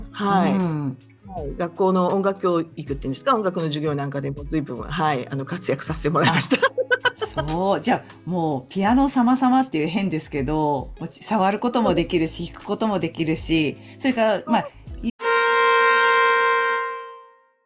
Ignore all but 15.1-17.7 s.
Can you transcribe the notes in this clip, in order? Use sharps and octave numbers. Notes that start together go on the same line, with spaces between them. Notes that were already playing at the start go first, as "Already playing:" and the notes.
A#4 C5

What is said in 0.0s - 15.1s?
はい。うんはい、学校の音楽教育っていうんですか？音楽の授業なんかでも随分、はい、あの活躍させてもらいました。そう。じゃあ、もう、ピアノ様々っていう変ですけど、触ることもできるし、弾くこともできるし、それから、まあ、